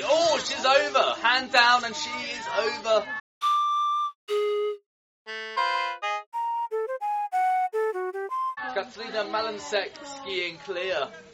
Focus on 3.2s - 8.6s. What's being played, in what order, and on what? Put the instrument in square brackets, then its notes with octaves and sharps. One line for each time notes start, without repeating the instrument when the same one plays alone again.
[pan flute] D6
G#4
[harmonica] A3
F4 B4 C5
G#4 D#5
[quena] A#5
A4
C5
G#5
F#5
A4
F#4
G4
C6